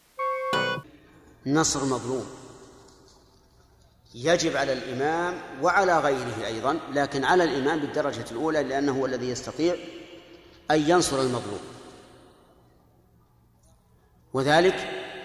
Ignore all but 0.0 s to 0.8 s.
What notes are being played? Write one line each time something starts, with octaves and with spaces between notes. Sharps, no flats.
C5 C#6
B1 D#3 G3 B4